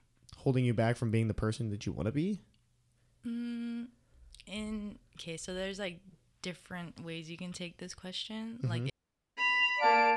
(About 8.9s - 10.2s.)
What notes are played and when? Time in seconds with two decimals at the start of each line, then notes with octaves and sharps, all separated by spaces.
9.37 B5 F7
9.80 A#3 D5 F5 A5 D7